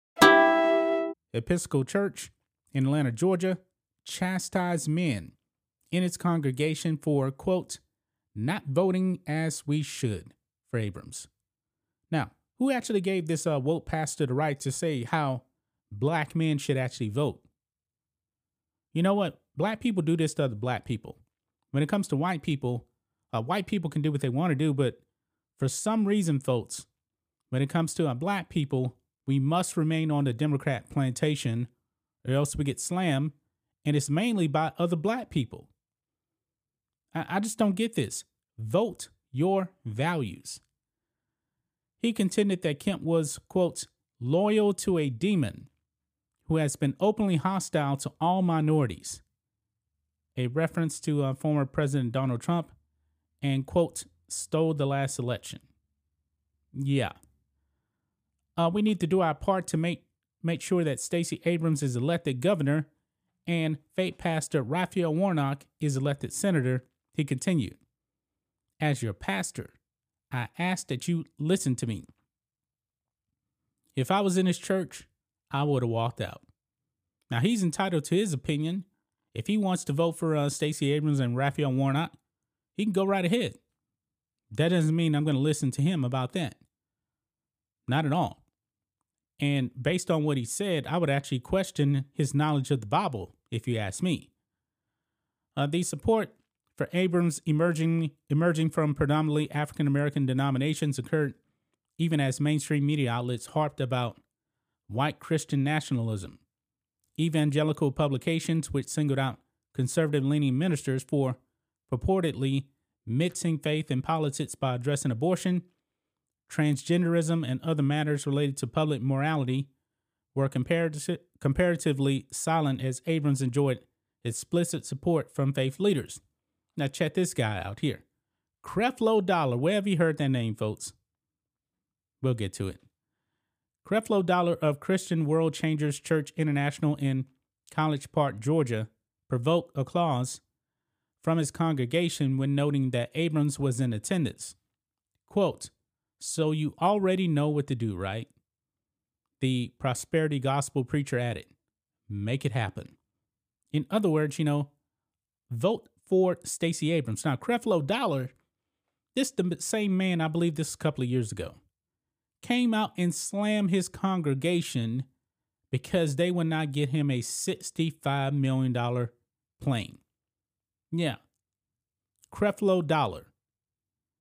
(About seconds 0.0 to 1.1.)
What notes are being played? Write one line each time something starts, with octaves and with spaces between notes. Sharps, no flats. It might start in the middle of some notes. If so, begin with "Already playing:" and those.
E4 G4 E5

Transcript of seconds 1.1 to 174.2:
Episcopal Church in Atlanta, Georgia, chastised men in its congregation for, quote, not voting as we should for Abrams. Now, who actually gave this uh, woke pastor the right to say how black men should actually vote? You know what? Black people do this to other black people. When it comes to white people, uh, white people can do what they want to do, but for some reason, folks, when it comes to our black people, we must remain on the Democrat plantation or else we get slammed. And it's mainly by other black people. I, I just don't get this. Vote your values. He contended that Kemp was, quote, loyal to a demon who has been openly hostile to all minorities, a reference to uh, former President Donald Trump, and, quote, stole the last election. Yeah. Uh, we need to do our part to make make sure that Stacey Abrams is elected governor and fake pastor Raphael Warnock is elected senator. He continued, As your pastor, I ask that you listen to me. If I was in his church, I would have walked out. Now he's entitled to his opinion. If he wants to vote for uh, Stacey Abrams and Raphael Warnock, he can go right ahead. That doesn't mean I'm going to listen to him about that. Not at all. And based on what he said, I would actually question his knowledge of the Bible, if you ask me. Uh, the support for Abrams emerging emerging from predominantly African American denominations occurred even as mainstream media outlets harped about white Christian nationalism. Evangelical publications, which singled out conservative leaning ministers for purportedly mixing faith and politics by addressing abortion, transgenderism, and other matters related to public morality, were comparatively silent as Abrams enjoyed explicit support from faith leaders. Now, check this guy out here Creflo Dollar. Where have you heard that name, folks? We'll get to it. Creflo Dollar of Christian World Changers Church International in College Park, Georgia, provoked applause from his congregation when noting that Abrams was in attendance. Quote, So you already know what to do, right? The prosperity gospel preacher added, Make it happen. In other words, you know, vote for Stacey Abrams. Now, Creflo Dollar, this the same man, I believe this a couple of years ago came out and slammed his congregation because they would not get him a $65 million plane. Yeah. Creflo Dollar.